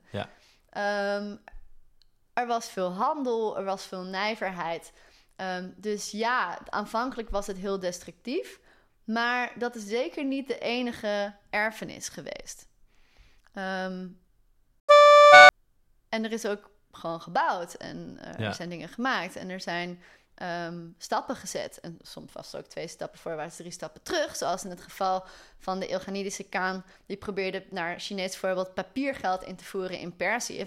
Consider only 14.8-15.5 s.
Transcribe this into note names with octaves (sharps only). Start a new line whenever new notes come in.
D5
F#5